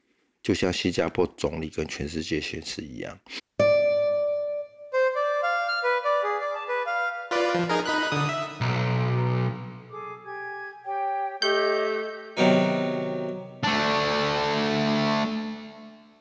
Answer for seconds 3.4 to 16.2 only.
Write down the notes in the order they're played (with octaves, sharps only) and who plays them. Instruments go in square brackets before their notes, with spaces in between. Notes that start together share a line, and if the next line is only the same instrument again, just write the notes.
[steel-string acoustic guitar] D5
[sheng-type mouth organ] C5
D5
F5
F6
B4
D5
G#4
D5
A5
B4
F5
[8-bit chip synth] F4 B4 D5
F3
D#4 G#4 A#4
D#4 B5 F#6
D3 D#6
E5
[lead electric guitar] B1
[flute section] G#4 A4 D6
G4 G#5 G#6
[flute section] G4 C#5 [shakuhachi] G5
[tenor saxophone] A3 [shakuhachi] G4 [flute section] C#5 D#5 [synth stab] G6
[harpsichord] C3 D#3 F#3 B3 D#4
[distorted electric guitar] A3 D4